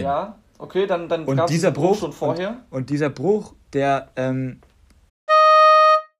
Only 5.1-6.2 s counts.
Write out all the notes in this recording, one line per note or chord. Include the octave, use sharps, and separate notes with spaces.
D#5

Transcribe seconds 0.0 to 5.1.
Ja, okay, dann, dann gab es Bruch schon vorher. Und, und, dieser Bruch, der, ähm,